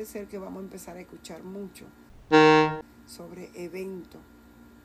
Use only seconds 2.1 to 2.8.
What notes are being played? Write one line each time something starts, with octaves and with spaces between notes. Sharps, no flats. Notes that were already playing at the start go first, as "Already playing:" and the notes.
D#3